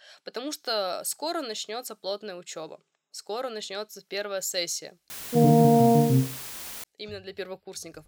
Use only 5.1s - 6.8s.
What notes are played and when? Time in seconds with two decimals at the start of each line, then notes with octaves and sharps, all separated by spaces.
5.35 D#3 A#3
5.44 D3
5.50 D#3
5.65 D3
5.80 C3
5.95 D3
6.09 C3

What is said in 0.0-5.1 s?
Потому что скоро начнется плотная учеба. Скоро начнется первая сессия.